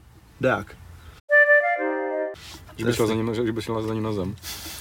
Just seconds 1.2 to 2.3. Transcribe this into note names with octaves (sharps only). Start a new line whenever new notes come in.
D5
D5
F5
D#4 G4 C5
D#5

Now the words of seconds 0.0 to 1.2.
Dák.